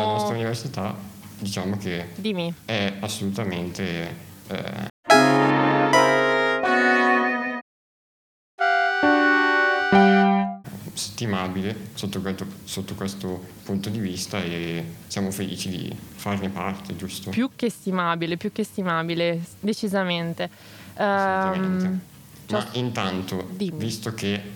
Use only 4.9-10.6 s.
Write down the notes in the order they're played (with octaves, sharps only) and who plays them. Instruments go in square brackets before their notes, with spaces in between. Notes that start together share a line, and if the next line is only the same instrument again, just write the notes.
[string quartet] C#3 D#4 F4 [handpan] C4 G#4 F5 [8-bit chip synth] E5 G#5
[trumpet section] G#3 A#3 A4
[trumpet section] G#4 A#4 [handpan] C5 E5 [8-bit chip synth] B5
[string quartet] B3 D#5 [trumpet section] C#4 F#4 [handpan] F#5
[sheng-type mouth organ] G4 F#5 [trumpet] F5
[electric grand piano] D4 [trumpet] F#4
[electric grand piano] G3 G5 [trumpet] F5